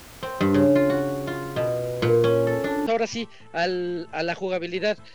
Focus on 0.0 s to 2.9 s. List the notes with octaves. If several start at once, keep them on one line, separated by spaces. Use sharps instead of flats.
C4
G2
C#3
F4
F#4
F4
B2
A#2
C#4
A4
D4